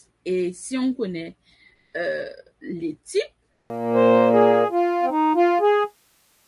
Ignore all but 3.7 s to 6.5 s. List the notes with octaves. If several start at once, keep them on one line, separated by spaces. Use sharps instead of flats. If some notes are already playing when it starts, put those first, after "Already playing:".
Already playing: A#2 A#3
C5
G#4
F4
C4
D#4
F4
G#4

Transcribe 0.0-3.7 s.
et si on connaît euh, les types,